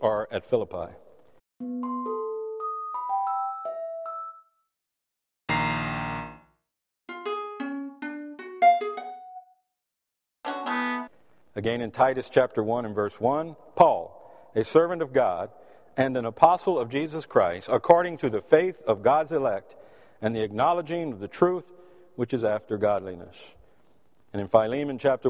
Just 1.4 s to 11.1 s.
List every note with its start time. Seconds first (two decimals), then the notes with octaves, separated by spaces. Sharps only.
1.60 B3
1.83 C6
2.06 A4
2.60 D#6
2.94 B5
3.09 G5
3.27 E6
3.65 E5
4.06 E6
5.49 A#1 D#3 A#5 C7
7.09 F4
7.26 G#4
7.60 C#4
8.02 D4
8.39 F#4
8.62 F5
8.81 G#4
8.97 F#5
10.45 D3 C#4 F#4
10.66 G#3 A3 B3 E4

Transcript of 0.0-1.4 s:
are at Philippi.